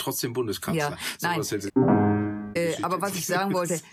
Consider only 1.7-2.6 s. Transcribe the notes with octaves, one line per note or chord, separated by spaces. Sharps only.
C3
E2
G#2